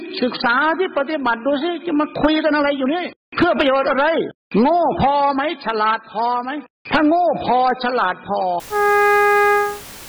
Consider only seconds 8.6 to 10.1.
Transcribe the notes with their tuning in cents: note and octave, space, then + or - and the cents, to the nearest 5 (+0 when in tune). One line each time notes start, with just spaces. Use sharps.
G#4 -20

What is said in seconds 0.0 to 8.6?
ศึกษาที่ปฏิบัติดูสิจะมาคุยกันอะไรอยู่นี่เพื่อประโยชน์อะไรโง่พอไหมฉลาดพอไหมถ้าโง่พอฉลาดพอ